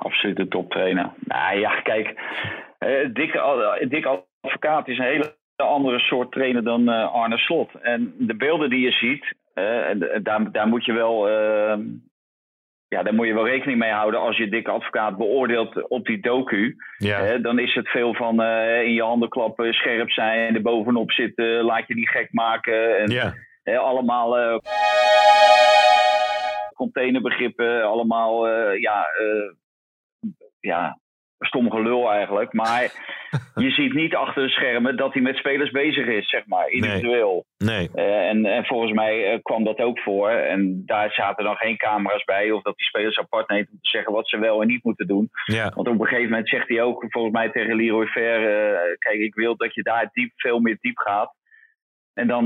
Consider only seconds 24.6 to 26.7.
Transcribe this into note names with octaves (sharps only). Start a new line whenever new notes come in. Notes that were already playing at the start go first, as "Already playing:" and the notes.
D#5 F#5 G#5